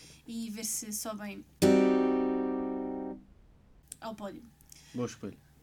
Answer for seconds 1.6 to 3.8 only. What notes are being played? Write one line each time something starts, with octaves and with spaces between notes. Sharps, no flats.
G3 C4 D#4 F#4 G4